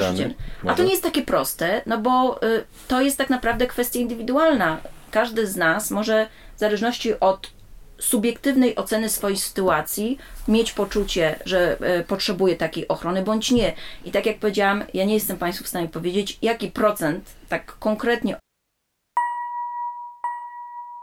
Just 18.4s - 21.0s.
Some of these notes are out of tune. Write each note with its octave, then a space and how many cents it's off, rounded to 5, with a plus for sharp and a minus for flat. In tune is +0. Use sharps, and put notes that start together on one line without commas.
B5 -45
B5 -45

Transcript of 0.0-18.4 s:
Śródziemne. A to nie jest takie proste, no bo y, to jest tak naprawdę kwestia indywidualna. Każdy z nas może w zależności od subiektywnej oceny swojej sytuacji mieć poczucie, że e, potrzebuje takiej ochrony, bądź nie. I tak jak powiedziałam, ja nie jestem Państwu w stanie powiedzieć, jaki procent tak konkretnie